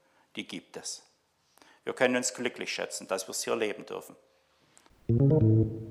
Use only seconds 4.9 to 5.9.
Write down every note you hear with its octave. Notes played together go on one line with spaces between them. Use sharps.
A#2
C#3
D#3
A2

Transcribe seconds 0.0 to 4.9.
Die gibt es. Wir können uns glücklich schätzen, dass wir es hier leben dürfen.